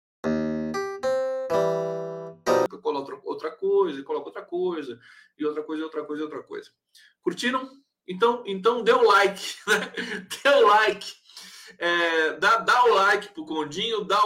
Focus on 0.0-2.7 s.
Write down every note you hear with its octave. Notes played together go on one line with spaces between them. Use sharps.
D#2
G4
C4
E3 G3
B1 F3 G3 D#4 A#4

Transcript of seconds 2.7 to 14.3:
coloca outra, coisa, coloca outra coisa, e outra coisa, outra coisa, outra coisa. Curtiram? Então, então dê o like, né? dê o like. É, dá, dá o like pro Condinho, dá